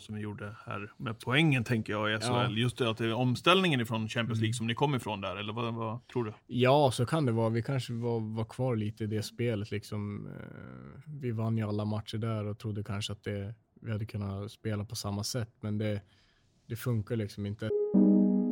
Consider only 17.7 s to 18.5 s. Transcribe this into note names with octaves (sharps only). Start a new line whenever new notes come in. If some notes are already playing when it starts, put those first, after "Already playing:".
Already playing: G#4
G3 B3 D#4